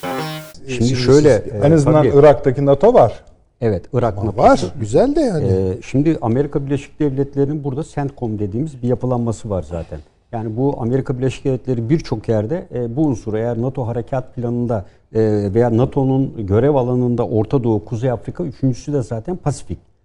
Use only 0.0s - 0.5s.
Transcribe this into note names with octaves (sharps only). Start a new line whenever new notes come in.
F2
C3
D#3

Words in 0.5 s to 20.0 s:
E, Şimdi şöyle siz- e, en azından tabii, Irak'taki NATO var. evet Irak Ama NATO'su. var. Güzel de yani. Ee, şimdi Amerika Birleşik Devletleri'nin burada CENTCOM dediğimiz bir yapılanması var zaten. Yani bu Amerika Birleşik Devletleri birçok yerde e, bu unsur eğer NATO harekat planında e, veya NATO'nun görev alanında Orta Doğu, Kuzey Afrika, üçüncüsü de zaten Pasifik.